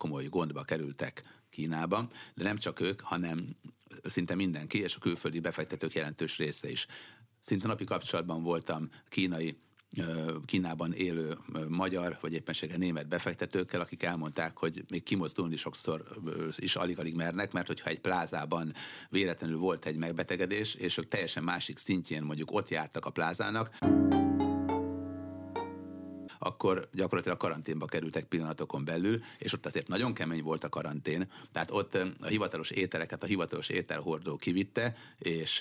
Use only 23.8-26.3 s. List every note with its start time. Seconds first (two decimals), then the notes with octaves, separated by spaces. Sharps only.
23.82 F#2 D#3 G#3 C#4 F4
24.12 G4
24.40 G#4
24.69 A4
25.56 A#4